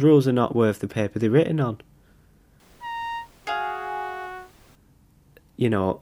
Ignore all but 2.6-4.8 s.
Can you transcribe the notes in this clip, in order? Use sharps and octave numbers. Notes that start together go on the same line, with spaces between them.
A#5
F#4 G#4 F5